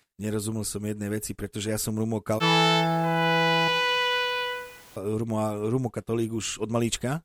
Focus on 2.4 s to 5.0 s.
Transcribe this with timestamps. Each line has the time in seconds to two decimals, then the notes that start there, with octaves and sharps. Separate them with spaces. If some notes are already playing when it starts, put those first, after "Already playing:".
Already playing: E3 A4
3.05 B4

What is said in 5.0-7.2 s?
rumo, rumo katolík už od malička.